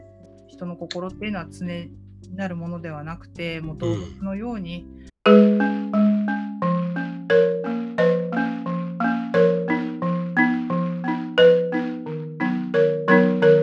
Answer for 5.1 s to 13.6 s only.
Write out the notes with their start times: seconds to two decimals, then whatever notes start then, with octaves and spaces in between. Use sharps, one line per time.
5.26 G#3 G#4 B4
5.60 C#4
5.94 G#3
6.28 C#4
6.62 F3
6.96 A#3 C#4
7.30 F3 A#4 C#5
7.64 A#3 C#4
7.98 F3 B4 D#5
8.32 A#3 C#4
8.66 F3
9.00 A#3 C#4
9.34 F3 A#4 C#5
9.68 B3 D#4
10.02 F3
10.37 B3 D#4
10.70 F3
11.04 B3 D#4
11.38 F3 B4 D#5
11.72 B3 D#4
12.06 D#3
12.40 F#3 B3 D#4
12.74 D#3 A#4 C#5
13.08 F#3 B3 D#4 A#4 C#5
13.42 D#3 A#4 C#5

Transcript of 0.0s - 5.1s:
人の心っていうのは常なるものではなくて、もう動物のように、